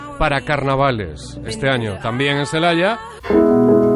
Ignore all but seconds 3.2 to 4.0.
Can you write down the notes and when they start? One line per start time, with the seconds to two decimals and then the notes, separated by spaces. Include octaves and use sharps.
3.30 G#3 B3 E4
3.50 B2
3.68 G#3 B3 E4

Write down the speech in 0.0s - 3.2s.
para carnavales. Este año también en Celaya,